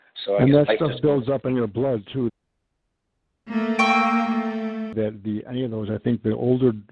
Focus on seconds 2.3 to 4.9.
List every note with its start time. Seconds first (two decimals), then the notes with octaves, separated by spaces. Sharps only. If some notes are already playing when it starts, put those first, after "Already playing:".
3.48 A3 A#3
3.79 A#3 G5 C#6 E6
4.28 A3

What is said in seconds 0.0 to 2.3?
So and that stuff builds up in your blood too.